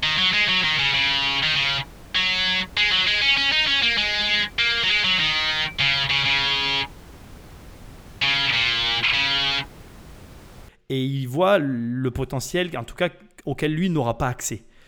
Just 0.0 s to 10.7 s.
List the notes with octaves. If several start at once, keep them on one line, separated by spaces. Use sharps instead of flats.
D#3
F#3
G#3
F#3
D#3
C#3
C#3
D#3
C#3
F#3
G#3
F#3
G#3
C#4
C#4
D#4
C#4
A#3
G#3
A#3
F#3
G#3
F#3
D#3
C#3
C#3
C#3
C#3
A#2
C#3